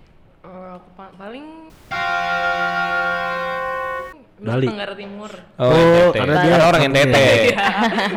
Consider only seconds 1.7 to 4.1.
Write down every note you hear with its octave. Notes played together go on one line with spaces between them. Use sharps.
F#4 C5 F5 G5 F6